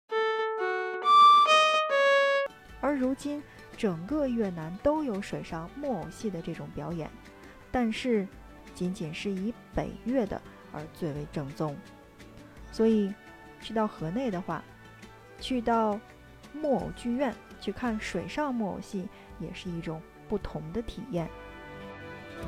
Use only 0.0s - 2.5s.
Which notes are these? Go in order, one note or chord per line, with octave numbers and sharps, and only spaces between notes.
A4
F#4
D6
D#5
C#5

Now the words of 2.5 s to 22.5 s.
而如今。整个越南都有水上木偶戏的这种表演，但是仅仅是以北越的而最为正宗。所以，去到河内的话，去到木偶剧院去看水上木偶戏，也是一种不同的体验。